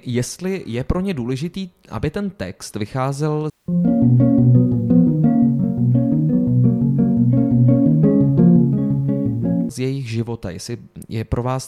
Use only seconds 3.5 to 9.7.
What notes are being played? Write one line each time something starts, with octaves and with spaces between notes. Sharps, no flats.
F3
A#3 C#4
B2
A#3 C#4
B2
F#3 B3
A#2
F3 B3
D#3
A#3 C#4
C#3
F#3 A#3
B2
A#3 C#4
D#3
F#3 B3
B2
F#3 A#3
C#3
F#3 A#3
B2
A#3 C#4
B2
A#3 C#4
D#3
G#3 C#4
C#3
F3 A#3
C#3
G#3
C#4
C#3
G#3 C#4
A#2
F3 A#3 C#4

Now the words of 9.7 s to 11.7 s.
z jejich života, jestli je pro vás